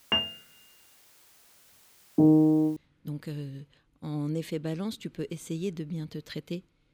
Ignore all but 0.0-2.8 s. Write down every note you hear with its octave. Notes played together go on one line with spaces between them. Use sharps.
F7
D#3